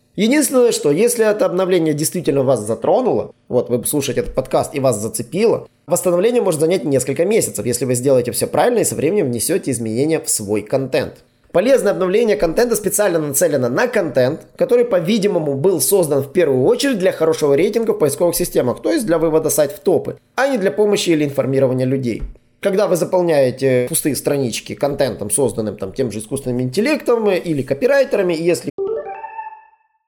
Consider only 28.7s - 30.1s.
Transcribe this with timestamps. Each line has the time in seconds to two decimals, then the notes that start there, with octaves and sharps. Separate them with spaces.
28.78 G4
28.87 A4
28.96 D5
29.05 G5
29.15 A5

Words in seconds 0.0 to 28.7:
Единственное, что если это обновление действительно вас затронуло, вот вы слушаете этот подкаст и вас зацепило, восстановление может занять несколько месяцев, если вы сделаете все правильно и со временем внесете изменения в свой контент. Полезное обновление контента специально нацелено на контент, который, по-видимому, был создан в первую очередь для хорошего рейтинга в поисковых системах, то есть для вывода сайт в топы, а не для помощи или информирования людей. Когда вы заполняете пустые странички контентом, созданным там, тем же искусственным интеллектом или копирайтерами, если